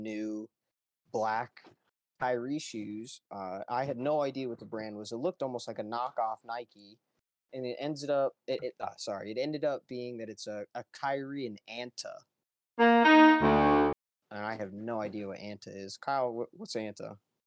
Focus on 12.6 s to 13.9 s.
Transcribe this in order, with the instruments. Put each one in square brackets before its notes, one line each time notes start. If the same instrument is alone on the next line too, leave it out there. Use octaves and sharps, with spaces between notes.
[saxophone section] A#3
D#4
D2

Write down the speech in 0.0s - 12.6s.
new black Kyrie shoes. Uh, I had no idea what the brand was. It looked almost like a knockoff Nike, and it ended up. It, it uh, sorry, it ended up being that it's a, a Kyrie and Anta,